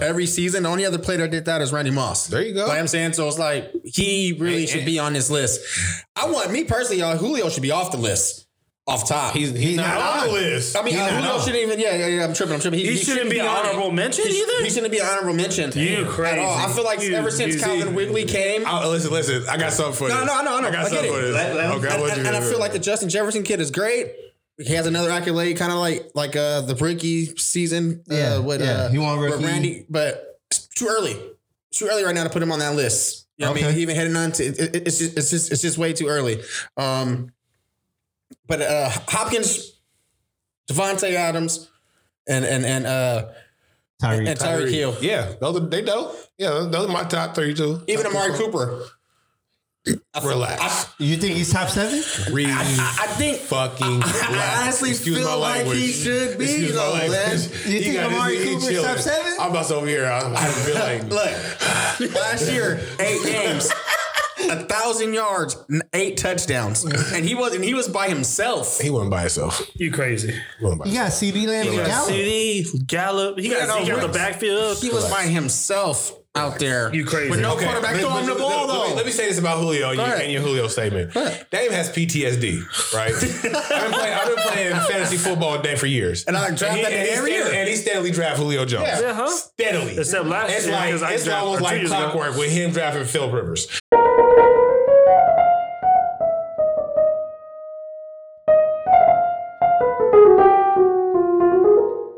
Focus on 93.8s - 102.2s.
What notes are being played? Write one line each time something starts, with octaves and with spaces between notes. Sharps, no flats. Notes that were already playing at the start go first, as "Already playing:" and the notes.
A#4
B4
A#4
B4
A#4
B4
B4
C5
C#5
F#5
F5
E5
F5
F#5
F5
E5
D#5
D5
D#5
D#5
F#5
F5
E5
F5
F5
B4
A4
G#4
F#4
G4
F#4
F4
F4
F#4
G#4
A#4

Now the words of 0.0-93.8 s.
every season. The only other player that did that is Randy Moss. There you go. Like I'm saying, so it's like he really And- should and- be on this list. I want me personally, y'all. Julio should be off the list, off top. He's, he's, not, not on the list. I mean, He's uh, not shouldn't even. Yeah, yeah, yeah. I'm tripping. I'm tripping. He shouldn't be on it. honorable mention He, either? he shouldn't be honorable mention. You at crazy. all. I feel like You- ever since you- Calvin see- Wigley came. Oh, listen, listen. I got something for No, no, no, no. I got I get something for this. Let- let okay, and, and- you and I feel like the Justin Jefferson kid is great. He has another accolade, kind of like like uh, the rookie season. Yeah, uh, with, yeah. uh, He won with rookie. Randy, but it's too early. It's too early right now to put him on that list. You know what I Okay. mean? Even heading on to it, it- it's just it's just it's just way too early. Um, but uh, Hopkins, Davante Adams, and and and uh, Tyreek. and Tyreek Hill, Yeah, those are, they dope. Yeah, those, those are my top three too. even Amari Cooper. Relax. You think he's top seven? Breathe. I think fucking. I honestly Excuse feel like language. he should be, Excuse my though, language. You He think Amari he Cooper's top seven? I'm about to over here. I, I feel like Look, last year, eight games, a thousand yards, n- eight touchdowns, and he was and he was by himself. he wasn't by himself. You crazy. He wasn't by You got CeeDee Lamb and He got Gallup. CeeDee, Gallup. He got Yeah, no, Zeke out the Rick- backfield. He was by himself out there. You crazy. With no Okay, quarterback let- throwing let- the ball let- let me- though. Let me say this about Julio and, you, ahead. and your Julio statement. Dame has PTSD, right? I've, been playing, I've been playing fantasy football day for years, And I draft he, that and every steadily- year. And he steadily draft Julio Jones. Yeah. Yeah, huh? Steadily. Except last it's year, like, 'cause I it's drafted- almost or like years ago. clockwork with him drafting Philip Rivers.